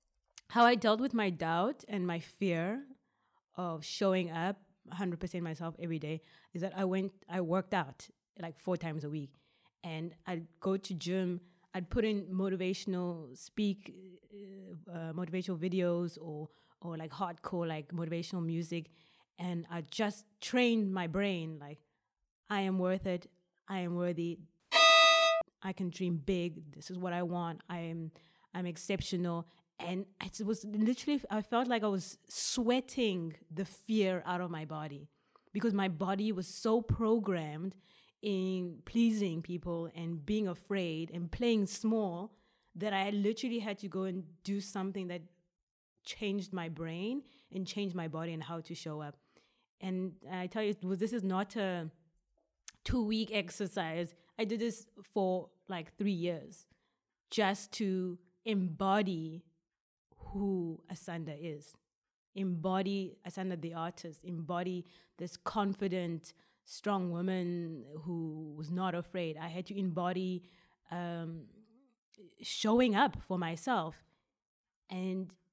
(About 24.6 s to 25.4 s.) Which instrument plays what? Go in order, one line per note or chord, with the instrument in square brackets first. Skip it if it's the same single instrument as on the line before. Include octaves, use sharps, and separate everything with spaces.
[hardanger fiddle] E5 D#6